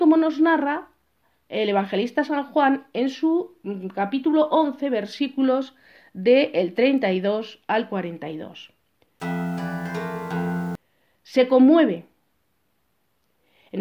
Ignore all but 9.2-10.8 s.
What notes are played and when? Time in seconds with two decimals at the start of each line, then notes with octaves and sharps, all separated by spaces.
9.21 F2 E5
9.57 E3 D5
9.85 C5
9.94 A3 A#4
10.30 F2